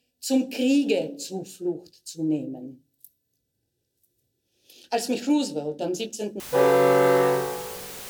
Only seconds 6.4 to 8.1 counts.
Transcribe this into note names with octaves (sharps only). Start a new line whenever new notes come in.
C#3 F#3 G4 A4 B4